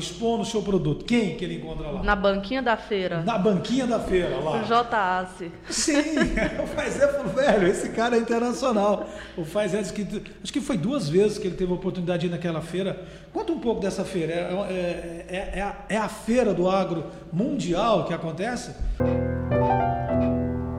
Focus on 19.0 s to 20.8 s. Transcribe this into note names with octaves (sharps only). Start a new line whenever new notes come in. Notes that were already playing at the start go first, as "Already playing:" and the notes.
Already playing: E2 B2 C5
C2 B2 D5
A5
G5
F5
E2 B2 E5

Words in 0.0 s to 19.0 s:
Expondo o seu produto. Quem que ele encontra lá? Na banquinha da feira. Na banquinha da feira, lá. O JAC. Sim, o Faisé falou, velho, esse cara é internacional. O Faisé disse que, acho que foi duas vezes que ele teve a oportunidade de ir naquela feira. Conta um pouco dessa feira. É, é, é, é a, é a feira do agro mundial que acontece?